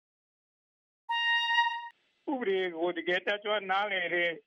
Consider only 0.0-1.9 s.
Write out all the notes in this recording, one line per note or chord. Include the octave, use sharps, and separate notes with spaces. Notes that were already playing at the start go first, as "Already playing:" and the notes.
A#5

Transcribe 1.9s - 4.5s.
ဥပဒေကိုတကယ်တကြွနားလည်တဲ့